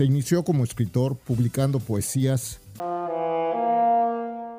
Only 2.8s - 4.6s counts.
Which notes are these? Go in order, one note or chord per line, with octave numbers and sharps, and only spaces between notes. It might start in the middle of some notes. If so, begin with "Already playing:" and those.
Already playing: F3
E3
A#3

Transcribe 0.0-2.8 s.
inició como escritor publicando poesías